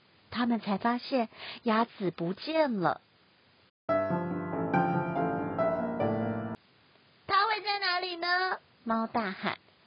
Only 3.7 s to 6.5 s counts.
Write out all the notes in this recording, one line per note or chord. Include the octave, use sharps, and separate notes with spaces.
G2 E5
F3
G2
A1
F3 G5
F3
A1 F5
G2
A#1 E5
A#3
A2 D5
A#3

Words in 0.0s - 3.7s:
他们才发现鸭子不见了。